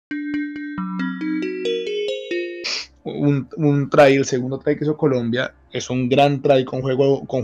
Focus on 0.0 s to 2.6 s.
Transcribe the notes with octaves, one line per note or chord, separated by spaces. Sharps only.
D4
D4
D4
F#3
C4
D#4
F#4
A#4
G#4
C5
F4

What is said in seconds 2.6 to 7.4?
un, un try, el segundo try que hizo Colombia, es un gran try con juego, con